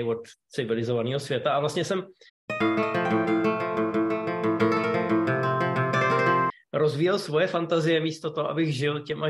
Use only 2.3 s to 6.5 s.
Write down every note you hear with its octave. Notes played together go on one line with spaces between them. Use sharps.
D#5
A2 F5
A3
D#5
F3
G5
A2
A2 F5
A3
F3
A2
A2
A3
F3
A2
A2 A#4
A3 A4
A#4
F3
A2
C3
C4
F3
C3
C3 D5
C5
C4 A#4
C5
F3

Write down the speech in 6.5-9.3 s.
rozvíjel svoje fantazie místo toho, abych žil těma